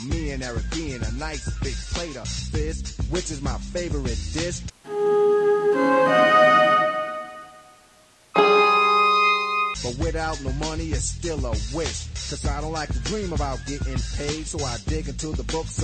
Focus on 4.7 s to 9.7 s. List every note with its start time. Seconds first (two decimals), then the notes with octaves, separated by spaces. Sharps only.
4.90 G#4
5.75 C#4 C5
6.10 D#5 F#5
8.36 G3 G#4 C6 D#6